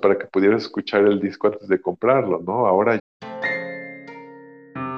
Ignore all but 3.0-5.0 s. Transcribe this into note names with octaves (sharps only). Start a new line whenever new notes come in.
C3 A3 C4
C#3 F3 G#3 A6 A#6 C7
A#4
C3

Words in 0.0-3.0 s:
para que pudieras escuchar el disco antes de comprarlo, ¿no? Ahora